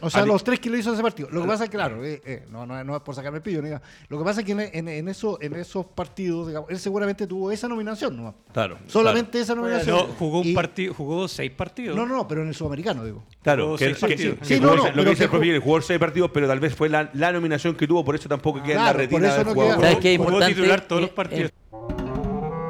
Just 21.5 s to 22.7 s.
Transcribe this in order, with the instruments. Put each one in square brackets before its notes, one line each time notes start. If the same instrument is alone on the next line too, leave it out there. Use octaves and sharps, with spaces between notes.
[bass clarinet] A2
A#2
[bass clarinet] B2 [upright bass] D4
[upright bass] C4
[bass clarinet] C3 [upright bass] A#3
[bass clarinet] D3 [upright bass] C4
[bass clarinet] C#3 [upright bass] G3
[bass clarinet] D3
D#3
E3